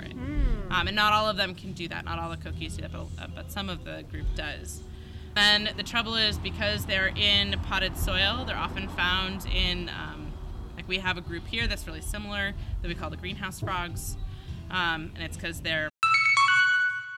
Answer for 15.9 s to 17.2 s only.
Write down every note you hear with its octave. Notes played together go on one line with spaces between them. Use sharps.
E6
C#7
C#7
C#6
F#6